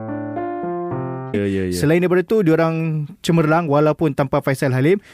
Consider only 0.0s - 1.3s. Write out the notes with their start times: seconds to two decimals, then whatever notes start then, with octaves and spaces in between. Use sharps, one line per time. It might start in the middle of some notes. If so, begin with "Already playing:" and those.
Already playing: A2
0.08 D4
0.36 F4
0.63 F3
0.91 C3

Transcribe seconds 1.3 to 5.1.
Ya, ya, ya. Selain daripada tu Diorang cemerlang Walaupun tanpa Faisal Halim.